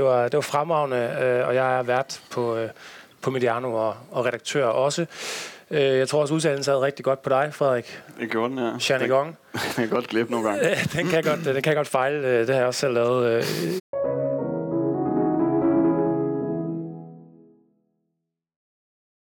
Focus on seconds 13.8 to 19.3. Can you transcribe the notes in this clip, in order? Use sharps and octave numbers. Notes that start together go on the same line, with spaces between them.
C#5
C#3 B4 D#5
E3 G#3 B3 A#4 C#5
C#3 E4 G#4
D#4 F#4
E3 G#3 B3 G#4
D#4 F#4
C#3 E4 G#4
C#4 E4
E3 G#3 B3
E4 G#4
C#3
E3 G#3 B3